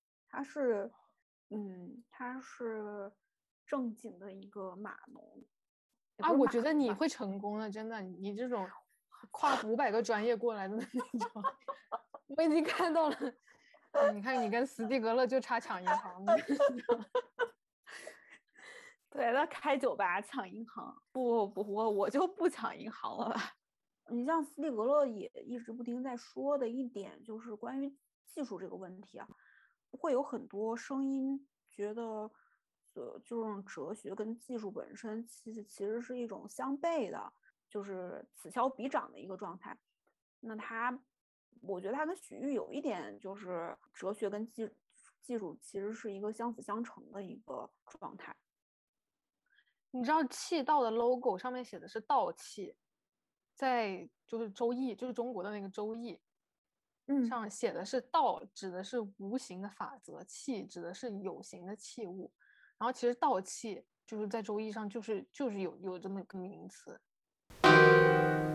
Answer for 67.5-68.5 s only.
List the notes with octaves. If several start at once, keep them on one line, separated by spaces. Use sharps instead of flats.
D#3 F3 B3 C4 F#4 G4 B4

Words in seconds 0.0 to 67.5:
他是嗯，他是正经的一个码农啊。我觉得你会成功的，真的，你这种跨五百个专业过来的那种，我已经看到了。你看，你跟斯蒂格勒就差抢银行。对，他开酒吧抢银行。不不不，我我就不抢银行了吧。你像斯蒂格勒也一直不停在说的一点，就是关于技术这个问题啊，会有很多声音觉得，呃，就是哲学跟技术本身其实其实是一种相悖的，就是此消彼长的一个状态。那他。我觉得他跟许玉有一点就是哲学跟技技术其实是一个相辅相成的一个状态。你知道气道的 logo 上面写的是道气，在就是周易，就是中国的那个周易，嗯，上写的是道，指的是无形的法则；气指的是有形的器物。然后其实道气就是在周易上就是就是有有这么个名词，